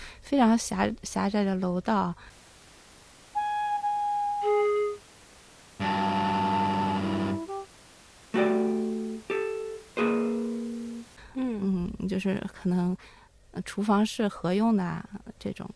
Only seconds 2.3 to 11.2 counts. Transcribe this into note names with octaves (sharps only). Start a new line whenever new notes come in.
G#5
G#5
G#4
G2 F#3 A5
E4
G4
A3 F#4 G4 D5
G4 A4
A#3 G#4 B4 C5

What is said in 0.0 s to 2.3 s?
非常狭狭窄的楼道，